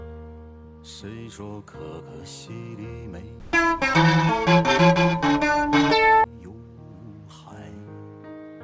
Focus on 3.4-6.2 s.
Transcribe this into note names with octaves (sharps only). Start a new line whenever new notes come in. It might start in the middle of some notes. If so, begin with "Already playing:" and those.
E4
C4
D#3
A3
E3
B2
E3
E3
C#3
D4
C#3
A4